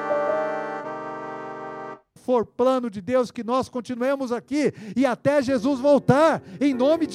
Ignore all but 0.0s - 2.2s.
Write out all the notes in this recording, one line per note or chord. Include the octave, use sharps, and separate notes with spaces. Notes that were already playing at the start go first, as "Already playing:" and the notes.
Already playing: D#3 A3 D4 G4
D5
D#5
C3 D#3 A3 D#4 G4